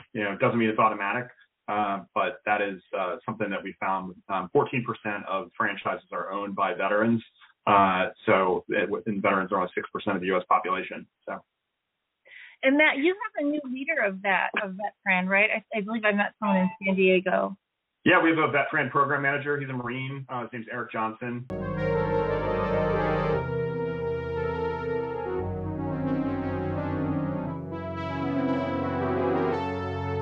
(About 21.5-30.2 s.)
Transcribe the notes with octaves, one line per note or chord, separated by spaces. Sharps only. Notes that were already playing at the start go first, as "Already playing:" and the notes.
Already playing: G#1 G2 D#3 F#3 C#5
C5
G#1 G2 D#3 F#3 A#4
A4
A#4
G#1 G2 D#3 F#3 D5
D#5
A4
G#1 G2 D#3 F#3
G4
G#4
A4
E2 C3 E3 A#4
E2 C3 E3
E2 C3 E3 A4
A4
E2 C3 E3 A#4
A4
G#4
F#4
G1 F#2 D#3 F#3
D#4
C#4
G1 F#2 D#3 F#3 C4
C4
C#4
G1 F#2 D#3 F#3 C#4
C4
D4
G1 F#2 D#3 F#3 D4
F#2 C#3 E3 E4
E4
F#2 C#3 E3 E4
C#4
B3
C4
F#2 C#3 E3 E4
F#4
F#2 C#3 E3 G4
G#4
A#4
F#2 C#3 F#3 A4
C#3 F#3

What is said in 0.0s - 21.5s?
You know, it doesn't mean it's automatic, uh, but that is uh, something that we found. Um, 14% of franchises are owned by veterans, uh, so it, and veterans are only six percent of the U.S. population. So. And Matt, you have a new leader of that of VetFran, right? I, I believe I met someone in San Diego. Yeah, we have a VetFran program manager. He's a Marine. Uh, his name's Eric Johnson.